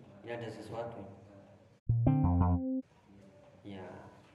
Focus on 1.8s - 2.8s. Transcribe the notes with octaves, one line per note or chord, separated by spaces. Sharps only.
A#2
D3 C4
F2
F2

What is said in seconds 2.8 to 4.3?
Ya